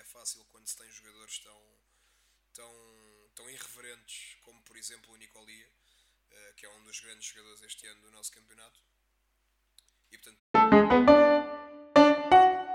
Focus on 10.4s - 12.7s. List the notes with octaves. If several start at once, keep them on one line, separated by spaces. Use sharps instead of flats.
A3 A4
G#3 G#4
B3 B4
D4 D5
D4 D5
F#4 F#5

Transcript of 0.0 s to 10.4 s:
é fácil quando se tem jogadores tão, tão, tão irreverentes como, por exemplo, o Nicolia, eh, que é um dos grandes jogadores este ano do nosso campeonato. E portanto,